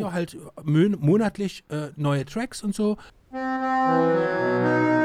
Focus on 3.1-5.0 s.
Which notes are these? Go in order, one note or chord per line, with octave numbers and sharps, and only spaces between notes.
C4
C4
E3
F#3
B2
D#4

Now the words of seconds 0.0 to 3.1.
wir halt mö- monatlich äh, neue Tracks und so.